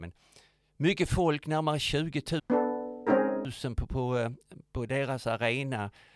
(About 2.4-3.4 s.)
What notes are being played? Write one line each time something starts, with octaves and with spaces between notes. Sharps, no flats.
B3 D4 A4
G#3 C4 C#4 D#4 G#4 A#4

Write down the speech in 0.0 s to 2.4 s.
Men mycket folk, närmare 20